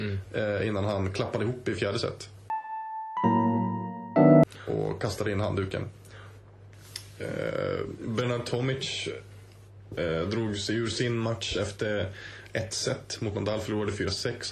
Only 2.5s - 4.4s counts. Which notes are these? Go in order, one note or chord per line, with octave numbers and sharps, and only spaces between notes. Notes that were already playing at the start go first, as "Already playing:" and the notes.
Already playing: A5
B5
A2 F#3 A#3 A#5
D#3 F#3 B3 D4 E5